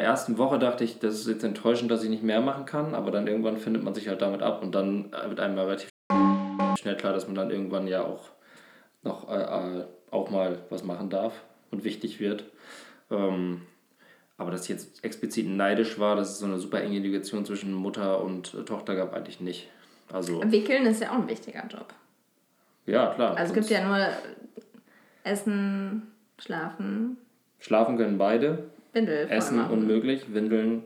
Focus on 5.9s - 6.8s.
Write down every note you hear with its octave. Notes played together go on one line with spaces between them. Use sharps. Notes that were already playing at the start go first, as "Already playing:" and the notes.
G3 D4 G#5
G3 G#5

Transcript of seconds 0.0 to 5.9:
ersten Woche dachte ich, das ist jetzt enttäuschend, dass ich nicht mehr machen kann, aber dann irgendwann findet man sich halt damit ab und dann wird einem relativ